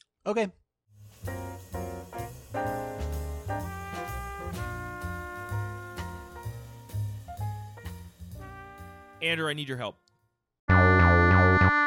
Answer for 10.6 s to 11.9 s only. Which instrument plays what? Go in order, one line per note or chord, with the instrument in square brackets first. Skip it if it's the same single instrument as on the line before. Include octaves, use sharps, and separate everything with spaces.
[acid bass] F#2 [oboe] D4
[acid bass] F2
F#2
F#2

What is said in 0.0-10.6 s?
okay Andrew, I need your help.